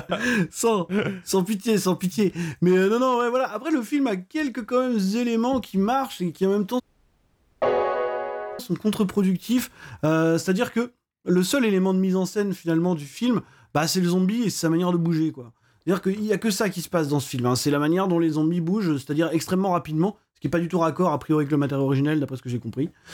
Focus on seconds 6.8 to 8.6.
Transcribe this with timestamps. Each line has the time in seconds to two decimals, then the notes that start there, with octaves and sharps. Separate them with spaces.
7.62 F#4 G#4 B4 C#5 D#5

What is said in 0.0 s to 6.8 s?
sans, sans pitié, sans pitié. Mais euh, non, non, ouais, voilà. Après, le film a quelques quand même éléments qui marchent et qui en même temps